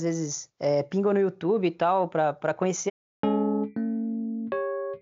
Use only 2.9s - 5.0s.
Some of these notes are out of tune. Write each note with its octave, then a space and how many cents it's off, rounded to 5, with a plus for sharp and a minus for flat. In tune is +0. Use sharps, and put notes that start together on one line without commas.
G#3 +0 C#4 +0 A4 -40
A3 +45 C#4 +0
G4 +20 C#5 -5